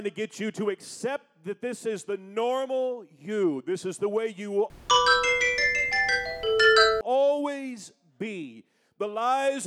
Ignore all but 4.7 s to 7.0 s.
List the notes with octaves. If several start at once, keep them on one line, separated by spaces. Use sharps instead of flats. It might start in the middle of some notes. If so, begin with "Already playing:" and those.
B4 B5 D6
B4 E6 G6
B4 C7 E7
B4 B6 D7
D5 A6 C7
D5 C7 E7
G5 A6 C7
B4 G6 B6
E5
A4
A4 F6 A6
E5 E6 G6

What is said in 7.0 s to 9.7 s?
always be the lies